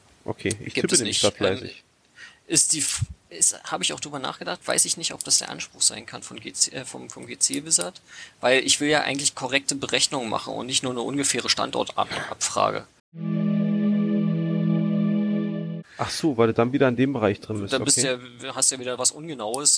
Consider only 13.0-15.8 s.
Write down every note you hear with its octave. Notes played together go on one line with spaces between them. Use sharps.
E3 G#3 D5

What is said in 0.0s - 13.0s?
Okay, ich Gibt tippe nämlich nicht. gerade fleißig. ist die habe ich auch drüber nachgedacht, weiß ich nicht, ob das der Anspruch sein kann von GC, äh, vom, vom GC Wizard, weil ich will ja eigentlich korrekte Berechnungen machen und nicht nur eine ungefähre Standortabfrage.